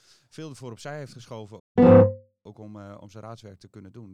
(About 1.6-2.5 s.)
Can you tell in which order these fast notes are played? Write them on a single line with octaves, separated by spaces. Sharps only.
B3 F3 G#2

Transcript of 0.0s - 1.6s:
veel ervoor opzij heeft geschoven.